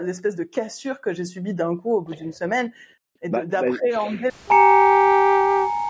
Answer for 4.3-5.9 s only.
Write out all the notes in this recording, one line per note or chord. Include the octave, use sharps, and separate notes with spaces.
G4 G#5 A#5 C#7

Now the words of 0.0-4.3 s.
l'espèce de cassure que j'ai subie d'un coup au bout d'une semaine et bah, bah, d'appréhender